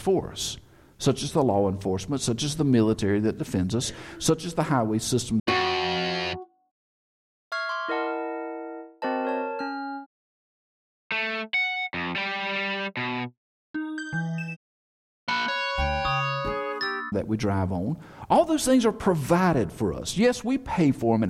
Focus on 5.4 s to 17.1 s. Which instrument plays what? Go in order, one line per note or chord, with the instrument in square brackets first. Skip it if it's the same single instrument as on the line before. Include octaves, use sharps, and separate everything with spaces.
[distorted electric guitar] F2 [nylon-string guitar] F#4
[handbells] E5 C#6 F6 G#6 C7
C6 D6 F6
E4 A#4 D#5 F#5 A5
C4 F#4 A#4 C5 D#5 A5
A#4 C#5 A5
C#4 F6
[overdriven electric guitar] A3
F#5
F2
G3 G5
B2
[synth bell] D#4
G6
E3
E7
[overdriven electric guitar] A#3 A5 [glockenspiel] B5 F#6 C#7
[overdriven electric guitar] C#5
[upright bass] D2 [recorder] G5
[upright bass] C#3 [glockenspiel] C#6 D#6
[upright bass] A#3 D4 [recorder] G#4
[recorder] G4 [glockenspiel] E6 A6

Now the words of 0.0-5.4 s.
for us such as the law enforcement, such as the military that defends us, such as the highway system